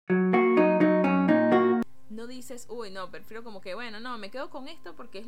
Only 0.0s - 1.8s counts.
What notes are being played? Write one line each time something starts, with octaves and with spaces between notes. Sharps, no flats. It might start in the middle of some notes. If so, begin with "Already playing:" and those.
F#3
A#3 F#4
F#3 D#4
F#3 D#4
F#2 C#4
A#2 D#4
A#3 F#4